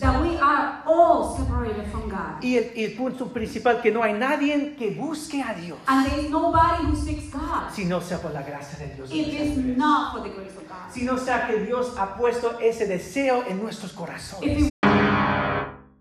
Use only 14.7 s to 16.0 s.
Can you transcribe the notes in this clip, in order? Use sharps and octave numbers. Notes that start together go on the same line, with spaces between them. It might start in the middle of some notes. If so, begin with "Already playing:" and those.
G#1 C#2 G2 G#3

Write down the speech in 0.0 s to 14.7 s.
That we are all separated from God. Y el, punto principal, que no hay nadie que busque a Dios, And there is nobody who seeks God si no sea por la gracia de Dios. if it's not for the grace of God. Si no sea que Dios ha puesto ese deseo en nuestros If it corazones.